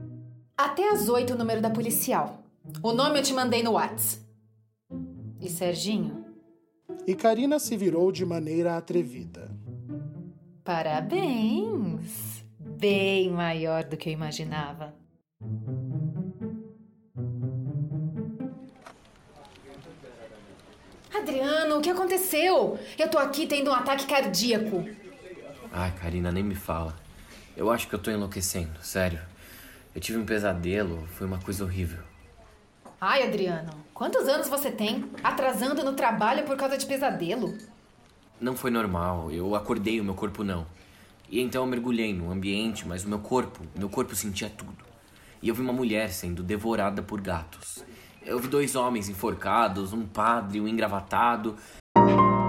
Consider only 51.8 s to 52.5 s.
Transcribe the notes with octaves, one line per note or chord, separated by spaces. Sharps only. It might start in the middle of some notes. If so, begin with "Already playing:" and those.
A#1 A#2 G3 A#5
C6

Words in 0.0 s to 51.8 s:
Até às oito o número da policial. O nome eu te mandei no Whats. E Serginho? E Karina se virou de maneira atrevida. Parabéns! Bem maior do que eu imaginava. Adriano, o que aconteceu? Eu tô aqui tendo um ataque cardíaco. Ai, Karina, nem me fala. Eu acho que eu tô enlouquecendo, sério. Eu tive um pesadelo, foi uma coisa horrível. Ai, Adriano, quantos anos você tem? Atrasando no trabalho por causa de pesadelo? Não foi normal. Eu acordei, o meu corpo não. E então eu mergulhei no ambiente, mas o meu corpo, meu corpo sentia tudo. E eu vi uma mulher sendo devorada por gatos. Eu vi dois homens enforcados, um padre, um engravatado.